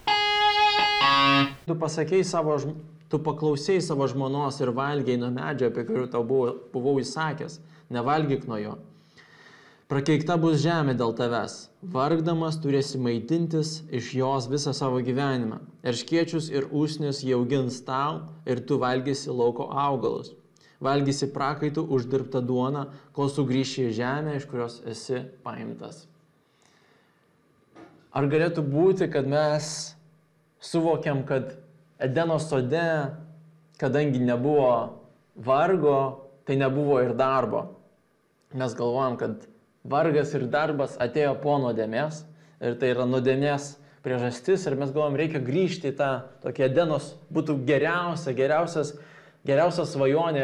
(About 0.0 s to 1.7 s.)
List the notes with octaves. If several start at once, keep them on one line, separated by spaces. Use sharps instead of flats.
G#4
G#4
C#3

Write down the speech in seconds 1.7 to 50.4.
tu pasakėjai savo, tu paklausėjai savo žmonos ir valgiai nuo medžio, apie kurį tau buvau, buvau įsakęs, nevalgyk nuo jo. Prakeikta bus žemė dėl tavęs, vargdamas turėsi maitintis iš jos visą savo gyvenimą. Erškiečius ir usnius jie augins tau ir tu valgysi lauko augalus valgysi prakaitų uždirbtą duoną, kol sugrįši į žemę, iš kurios esi paimtas. Ar galėtų būti, kad mes suvokiam, kad Edeno sode, kadangi nebuvo vargo, tai nebuvo ir darbo. Mes galvojam, kad vargas ir darbas atėjo po nuodėmės ir tai yra nuodėmės priežastis ir mes galvojam, reikia grįžti į tą tokį Edenos, būtų geriausia, geriausias Geriausia svajonė